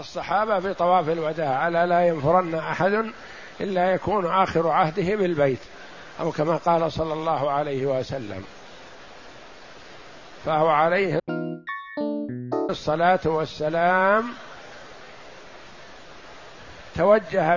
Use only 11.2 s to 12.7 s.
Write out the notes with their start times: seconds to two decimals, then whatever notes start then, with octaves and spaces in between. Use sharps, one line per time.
11.28 E3 B3 D#4 F4 F6
11.67 C#6 A6 A#6
11.97 A3 D4
12.29 B2
12.52 D4 E4 F#4 A4 D#5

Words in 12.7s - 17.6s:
الصلاة والسلام توجه